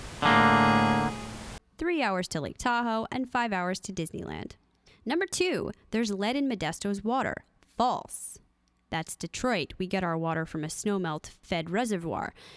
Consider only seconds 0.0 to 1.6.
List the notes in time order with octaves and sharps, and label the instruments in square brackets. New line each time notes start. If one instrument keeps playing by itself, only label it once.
[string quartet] A2 G#4 [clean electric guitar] D3 A#3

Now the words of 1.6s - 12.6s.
three hours to Lake Tahoe, and five hours to Disneyland. Number two, there's lead in Modesto's water. False. That's Detroit. We get our water from a snowmelt fed reservoir.